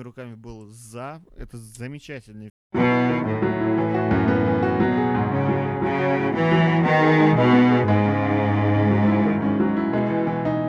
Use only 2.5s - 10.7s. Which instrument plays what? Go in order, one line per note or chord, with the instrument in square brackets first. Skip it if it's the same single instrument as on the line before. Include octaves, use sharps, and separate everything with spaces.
[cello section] B2 [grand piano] F#3
[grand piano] E4
D#3
[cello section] A2 [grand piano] A3
[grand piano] F#3
E4
E3
F#4
F#2
B3
E3
F#4
[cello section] B2 [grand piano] F#3
[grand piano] G#4
G#2
[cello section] C#3 [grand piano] C#4
[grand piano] F#3
G#4
[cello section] C#3 [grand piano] F#3
[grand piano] F#4
A2
[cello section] E3 [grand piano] B3
[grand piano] F#3
F#4
[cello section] D#3 [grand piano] B3
[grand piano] G#4
G#3
[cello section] B2 [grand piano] D#4
[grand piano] B3
G#4
[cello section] G#2 [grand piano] G#3
[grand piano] C#3
C#3
D#4
G#3
C#3
F#3
E4
D#3
[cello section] G#2 [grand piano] C#4
[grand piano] F#3
E4
[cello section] B2 [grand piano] G#3
[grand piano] E3
E3
D#4